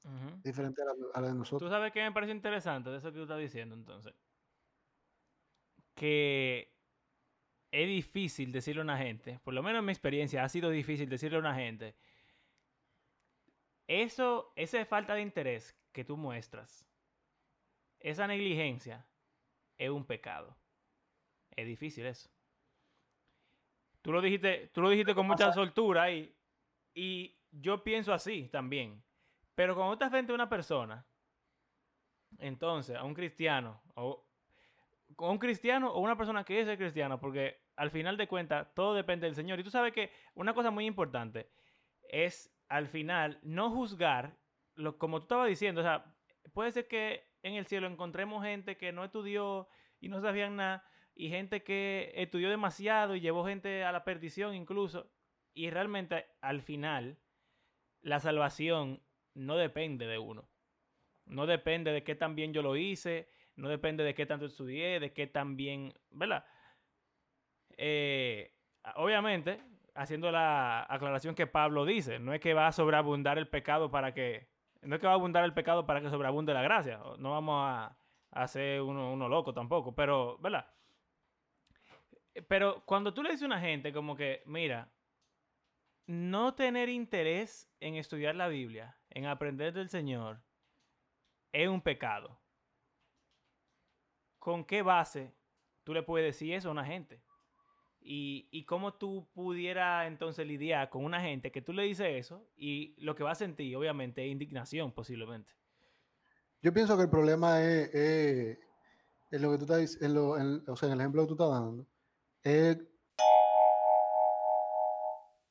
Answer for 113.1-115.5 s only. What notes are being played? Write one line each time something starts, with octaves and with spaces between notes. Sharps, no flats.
D#5 F#5 G#5 A5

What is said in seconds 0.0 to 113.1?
diferente a la, de nosotros. ¿Tú sabes qué me parece interesante de eso que tú estás diciendo entonces? Que es difícil decirle a una gente, por lo menos en mi experiencia, ha sido difícil decirle a una gente, eso, esa falta de interés que tú muestras, esa negligencia, es un pecado. Es difícil eso. Tú lo dijiste, tú lo dijiste con mucha soltura y, y yo pienso así también. Pero cuando estás frente a una persona, entonces, a un cristiano, o a un cristiano o una persona que es cristiano, porque al final de cuentas todo depende del Señor. Y tú sabes que una cosa muy importante es al final no juzgar, lo, como tú estabas diciendo, o sea, puede ser que en el cielo encontremos gente que no estudió y no sabían nada, y gente que estudió demasiado y llevó gente a la perdición incluso, y realmente al final la salvación no depende de uno. No depende de qué tan bien yo lo hice, no depende de qué tanto estudié, de qué tan bien, ¿verdad? Eh, obviamente, haciendo la aclaración que Pablo dice, no es que va a sobreabundar el pecado para que, no es que va a abundar el pecado para que sobreabunde la gracia, no vamos a, hacer uno, uno loco tampoco, pero, ¿verdad? Pero cuando tú le dices a una gente como que, mira, no tener interés en estudiar la Biblia, en aprender del Señor, es un pecado. ¿Con qué base tú le puedes decir eso a una gente? Y, y cómo tú pudieras entonces lidiar con una gente que tú le dices eso y lo que va a sentir, obviamente, es indignación posiblemente. Yo pienso que el problema es, es- lo que tú estás o sea, en el ejemplo que tú estás dando, es